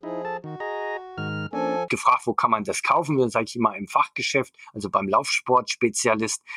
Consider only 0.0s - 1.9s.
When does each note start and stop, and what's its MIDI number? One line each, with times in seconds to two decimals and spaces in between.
0.03 0.37 53
0.03 0.22 63
0.03 0.22 64
0.03 0.37 68
0.25 0.37 69
0.25 0.37 81
0.44 0.56 51
0.44 1.28 66
0.60 0.97 68
0.60 0.97 75
0.60 0.97 82
1.18 1.47 44
1.18 1.47 51
1.18 1.47 89
1.53 1.83 53
1.53 1.76 58
1.53 1.76 61
1.53 1.76 62
1.53 1.83 69
1.53 1.83 80